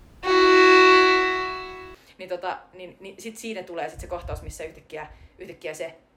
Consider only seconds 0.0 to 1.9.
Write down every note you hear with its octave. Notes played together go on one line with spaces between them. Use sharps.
E4 F#4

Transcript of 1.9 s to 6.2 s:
niin, tota, niin, niin sitten siinä tulee sit se kohtaus, missä yhtäkkiä, yhtäkkiä se